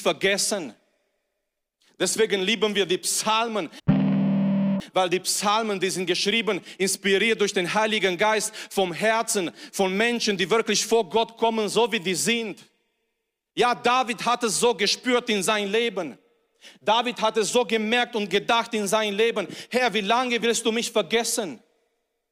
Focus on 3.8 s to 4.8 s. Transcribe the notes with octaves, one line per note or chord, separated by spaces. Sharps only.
D#3 G3 C4